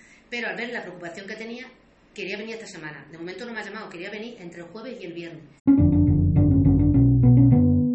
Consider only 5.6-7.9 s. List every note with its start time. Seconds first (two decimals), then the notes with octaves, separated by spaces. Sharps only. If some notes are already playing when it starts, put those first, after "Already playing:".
5.67 C#4
5.78 F#1 F2 D3 D4
5.92 D4
6.07 F#1 F2 D3
6.35 G#1 F#2 D3 D4
6.51 C#4
6.64 G#1 F#2 D3 C#4
6.79 D4
6.94 B1 B2 C#4
7.23 B1 B2 B3
7.37 C#4
7.51 F#1 F2 D3 B3